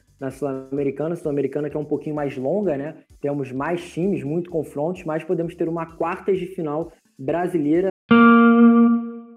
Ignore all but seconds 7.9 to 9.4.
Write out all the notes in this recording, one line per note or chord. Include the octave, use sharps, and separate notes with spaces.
A#3